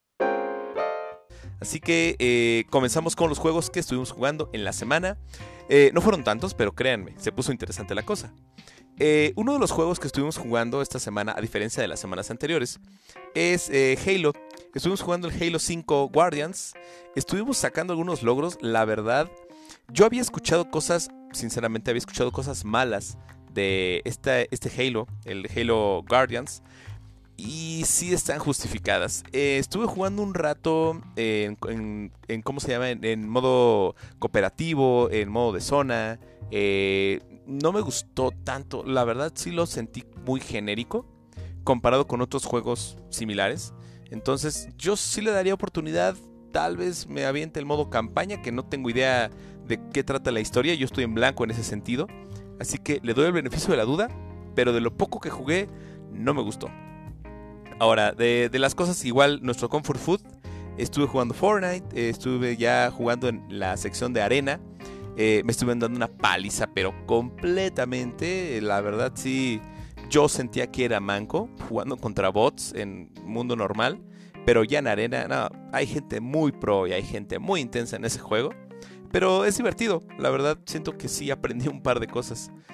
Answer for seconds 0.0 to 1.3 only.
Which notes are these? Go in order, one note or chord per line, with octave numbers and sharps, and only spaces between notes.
G#3 C4 C#4 F4 A#4 G5
A4 C5 D5 D#5 F5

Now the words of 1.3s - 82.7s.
Así que eh, comenzamos con los juegos que estuvimos jugando en la semana. Eh, no fueron tantos, pero créanme, se puso interesante la cosa. uno de los juegos que estuvimos jugando esta semana, a diferencia de las semanas anteriores, es Halo. Estuvimos jugando el Halo 5 Guardians. Estuvimos sacando algunos logros. La verdad, yo había escuchado cosas, sinceramente había escuchado cosas malas de este Halo, el Halo Guardians. Y sí están justificadas. Eh, estuve jugando un rato en, ¿cómo se llama? En, modo cooperativo, en modo de zona. Eh, no me gustó tanto. La verdad sí lo sentí muy genérico comparado con otros juegos similares. Entonces yo sí le daría oportunidad. Tal vez me aviente el modo campaña, que no tengo idea de qué trata la historia. Yo estoy en blanco en ese sentido. Así que le doy el beneficio de la duda, pero de lo poco que jugué, no me gustó. Ahora, de, las cosas igual, nuestro comfort food, estuve jugando Fortnite, estuve ya jugando en la sección de arena, eh, me estuve dando una paliza, pero completamente, la verdad sí, yo sentía que era manco, jugando contra bots en mundo normal, pero ya en arena, hay gente muy pro y hay gente muy intensa en ese juego. Pero es divertido, la verdad siento que sí aprendí un par de cosas.